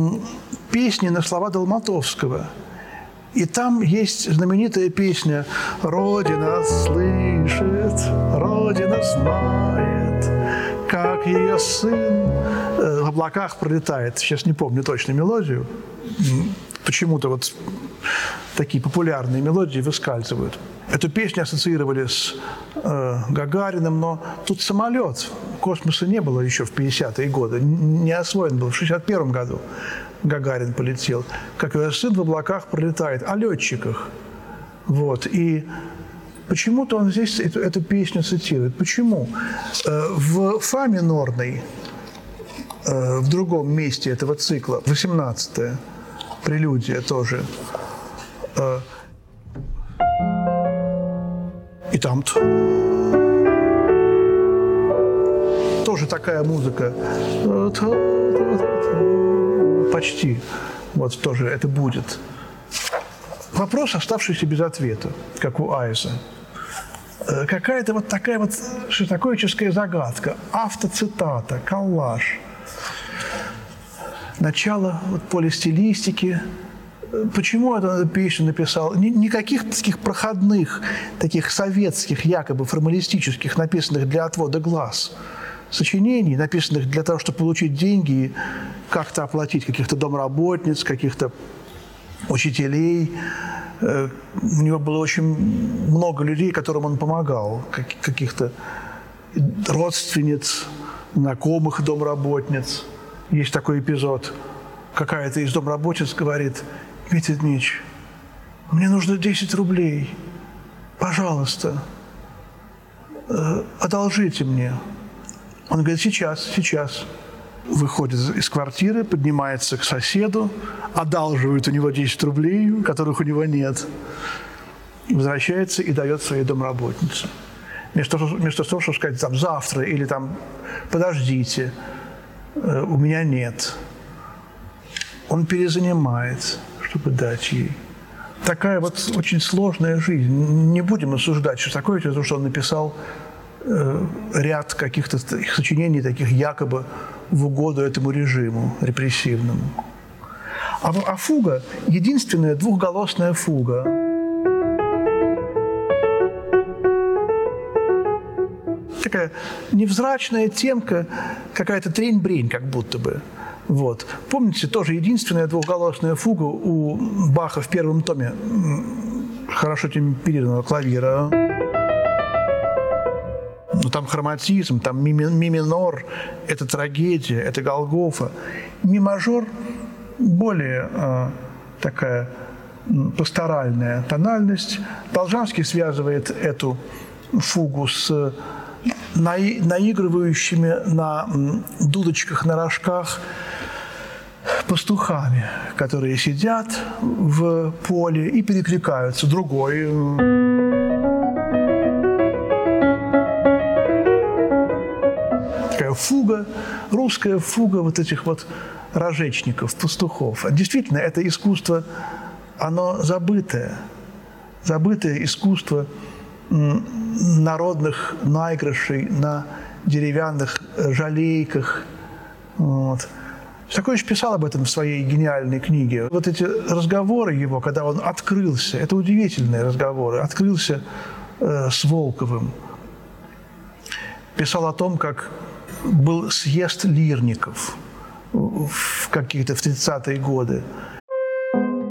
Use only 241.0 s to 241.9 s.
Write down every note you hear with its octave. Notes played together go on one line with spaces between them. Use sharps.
C5
G#3 B3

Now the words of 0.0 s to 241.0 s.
песни на слова Долматовского. И там есть знаменитая песня «Родина слышит, Родина знает, как ее сын э, в облаках пролетает». Сейчас не помню точно мелодию. Почему-то вот такие популярные мелодии выскальзывают. Эту песню ассоциировали с э, Гагариным, но тут самолет. Космоса не было еще в 50-е годы, не освоен был в 61 году. Гагарин полетел. Как его сын в облаках пролетает, о летчиках. Вот. И почему-то он здесь эту, эту песню цитирует. Почему? Э, в фа минорной, э, в другом месте этого цикла, 18-е, прелюдия тоже, э, там тоже такая музыка. Почти. Вот тоже это будет. Вопрос, оставшийся без ответа, как у Айза. Э, какая-то вот такая вот шестаковическая загадка, автоцитата, коллаж. Начало вот полистилистики, почему эту песню написал? Никаких таких проходных, таких советских, якобы формалистических, написанных для отвода глаз сочинений, написанных для того, чтобы получить деньги и как-то оплатить каких-то домработниц, каких-то учителей. Э, у него было очень много людей, которым он помогал, каких-то родственниц, знакомых домработниц. Есть такой эпизод. Какая-то из домработниц говорит, Дмитрий Дмитриевич, мне нужно 10 рублей. Пожалуйста, э, одолжите мне. Он говорит, сейчас, сейчас. Выходит из квартиры, поднимается к соседу, одалживает у него 10 рублей, которых у него нет. Возвращается и дает своей домработнице. Вместо, вместо того, чтобы сказать там завтра или там подождите, э, у меня нет. Он перезанимает чтобы дать ей. Такая вот очень сложная жизнь. Не будем осуждать Шостаковича, потому что он написал э, ряд каких-то сочинений, таких якобы в угоду этому режиму репрессивному. А, а фуга– единственная двухголосная фуга. Такая невзрачная темка, какая-то трень-брень как будто бы– вот. Помните, тоже единственная двухголосная фуга у Баха в первом томе хорошо темперированного клавира. Но ну, там хроматизм, там ми, ми минор, это трагедия, это Голгофа. Ми мажор более э, такая пасторальная тональность. Должанский связывает эту фугу с наигрывающими на дудочках, на рожках пастухами, которые сидят в поле и перекликаются. Другой такая фуга, русская фуга вот этих вот рожечников, пастухов. Действительно, это искусство, оно забытое. Забытое искусство народных наигрышей на деревянных жалейках. Вот. Шостакович писал об этом в своей гениальной книге. Вот эти разговоры его, когда он открылся, это удивительные разговоры, открылся э, с Волковым. писал о том, как был съезд лирников в какие-то в 30-е годы.